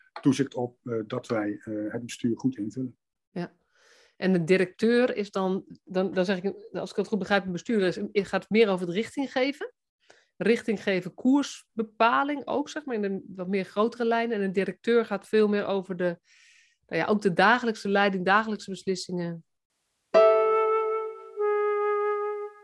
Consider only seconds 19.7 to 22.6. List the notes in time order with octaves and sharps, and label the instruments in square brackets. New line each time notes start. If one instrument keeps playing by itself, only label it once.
[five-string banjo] G4 E5 [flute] A4
[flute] G#4